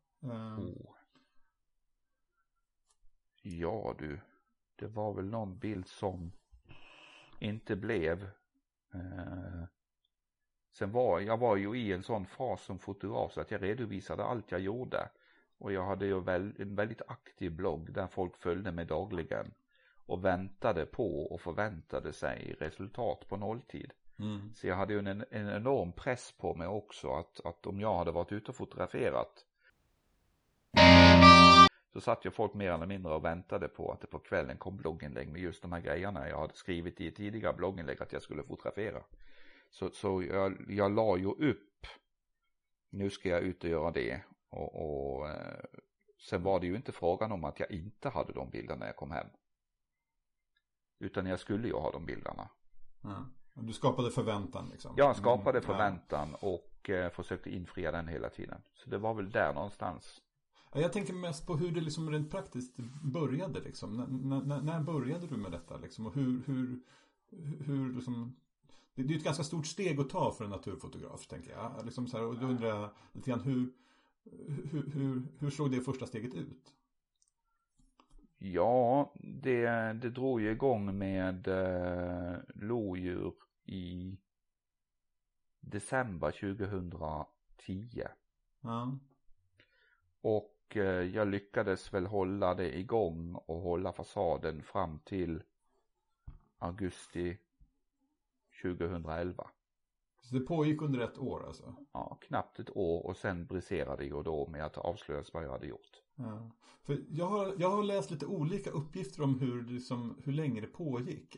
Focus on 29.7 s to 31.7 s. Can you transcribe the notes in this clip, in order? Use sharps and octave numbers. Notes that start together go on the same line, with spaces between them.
F2 G#3 C4 D5 D#5 A#5
G4 D6